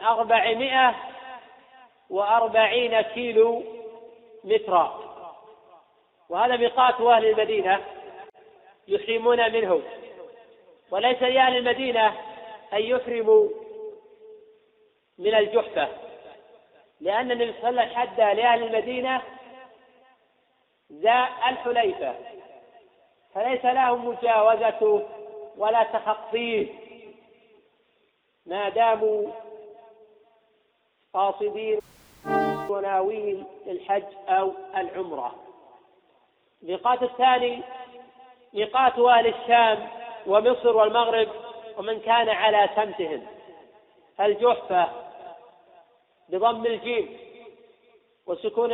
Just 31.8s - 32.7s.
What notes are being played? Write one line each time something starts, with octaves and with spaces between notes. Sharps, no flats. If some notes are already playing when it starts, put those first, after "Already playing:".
D3 A3 D#4 G4